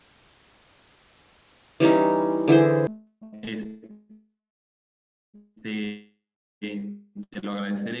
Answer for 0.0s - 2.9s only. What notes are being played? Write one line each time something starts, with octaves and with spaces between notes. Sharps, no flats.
E3 G3 C#4 D#4
D3 E3 G#4 C5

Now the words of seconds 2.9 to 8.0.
Este, te lo agradeceré.